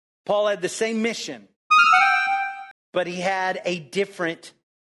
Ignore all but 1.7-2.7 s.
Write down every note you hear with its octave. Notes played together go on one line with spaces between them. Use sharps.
D#6
F6
E6
F#5
G5